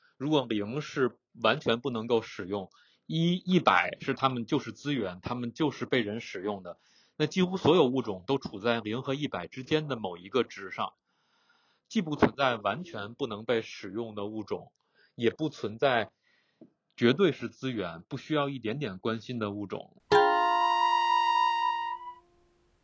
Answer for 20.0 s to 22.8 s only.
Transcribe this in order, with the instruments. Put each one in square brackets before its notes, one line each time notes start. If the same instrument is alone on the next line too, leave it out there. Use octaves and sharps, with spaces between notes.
[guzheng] F4 [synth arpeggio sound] G#4 G5 [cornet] A#5 [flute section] B5